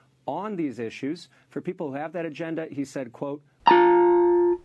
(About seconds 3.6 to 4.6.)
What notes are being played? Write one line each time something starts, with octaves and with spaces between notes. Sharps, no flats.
F4 A5 A#5